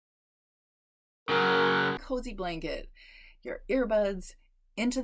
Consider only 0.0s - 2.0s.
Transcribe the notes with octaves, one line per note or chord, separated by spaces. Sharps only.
C#3 F#3 A#4